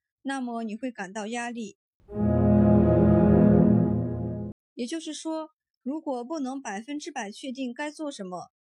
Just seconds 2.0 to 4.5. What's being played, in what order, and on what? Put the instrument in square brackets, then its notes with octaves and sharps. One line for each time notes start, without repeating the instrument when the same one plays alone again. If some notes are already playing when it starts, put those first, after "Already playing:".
[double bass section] E2 A#2 F3 G#3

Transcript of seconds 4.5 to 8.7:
也就是说，如果不能百分之百确定该做什么，